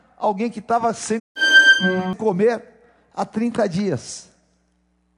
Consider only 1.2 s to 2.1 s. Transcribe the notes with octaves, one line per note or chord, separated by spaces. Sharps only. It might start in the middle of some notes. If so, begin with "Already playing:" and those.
G6
F#3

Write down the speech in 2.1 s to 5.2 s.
comer há 30 dias.